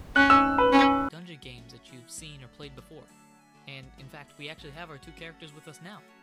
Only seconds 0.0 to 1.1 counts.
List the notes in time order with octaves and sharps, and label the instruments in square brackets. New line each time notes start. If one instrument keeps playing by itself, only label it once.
[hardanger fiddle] C#4 [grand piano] F#6
[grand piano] E6
B4
[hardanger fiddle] C#4